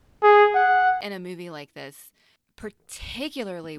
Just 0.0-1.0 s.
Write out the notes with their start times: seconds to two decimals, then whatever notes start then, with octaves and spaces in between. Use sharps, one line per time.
0.23 G#4
0.55 F#5